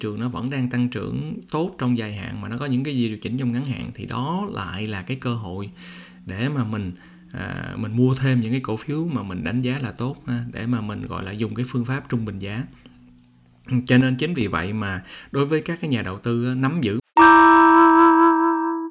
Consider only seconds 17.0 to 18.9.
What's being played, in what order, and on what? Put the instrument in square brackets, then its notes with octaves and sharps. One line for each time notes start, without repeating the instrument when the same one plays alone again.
[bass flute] E4 [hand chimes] A#5 D6 G6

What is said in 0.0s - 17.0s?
trường nó vẫn đang tăng trưởng tốt trong dài hạn mà nó có những cái gì điều chỉnh trong ngắn hạn thì đó lại là cái cơ hội để mà mình à, mình mua thêm những cái cổ phiếu mà mình đánh giá là tốt ha, để mà mình gọi là dùng cái phương pháp trung bình giá. Cho nên chính vì vậy mà đối với các cái nhà đầu tư nắm giữ